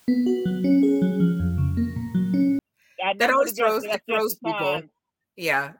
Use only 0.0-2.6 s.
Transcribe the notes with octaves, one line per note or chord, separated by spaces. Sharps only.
B3
F#4
F#3
C#4
G#4
F#3
F3
F2
C#3
A#3
A#2
F#3
C#4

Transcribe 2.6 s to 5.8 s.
I that always throws. It throws people. Yeah.